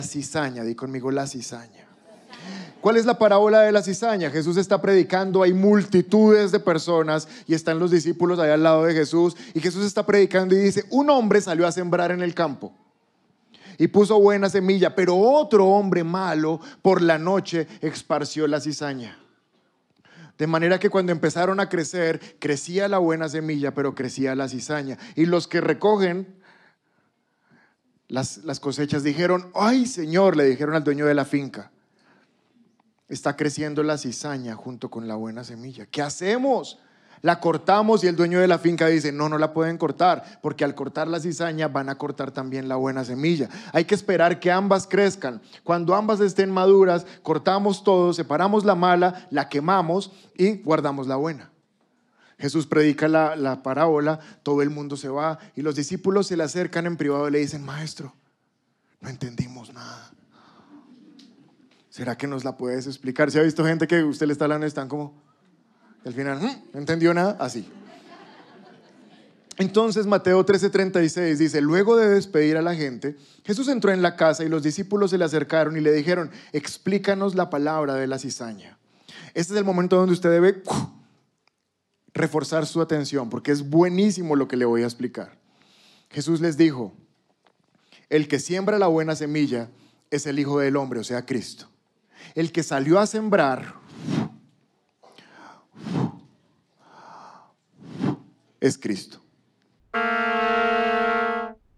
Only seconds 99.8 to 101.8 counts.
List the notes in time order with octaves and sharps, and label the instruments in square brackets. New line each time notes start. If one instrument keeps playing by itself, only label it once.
[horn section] A3 A#3